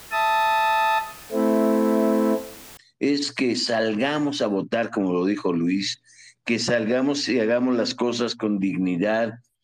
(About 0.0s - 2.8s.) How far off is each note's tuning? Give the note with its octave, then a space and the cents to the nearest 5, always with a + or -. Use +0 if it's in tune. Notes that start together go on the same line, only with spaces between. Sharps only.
E5 +0 A5 +0 D#6 +10
A3 -10 C4 -10 E4 +0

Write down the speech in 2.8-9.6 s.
es que salgamos a votar, como lo dijo Luis, que salgamos y hagamos las cosas con dignidad,